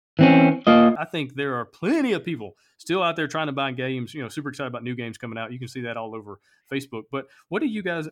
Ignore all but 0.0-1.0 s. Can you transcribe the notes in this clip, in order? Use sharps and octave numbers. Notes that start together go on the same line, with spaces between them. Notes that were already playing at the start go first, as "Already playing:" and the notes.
E3 C4 C#4
A#3 F4 D#5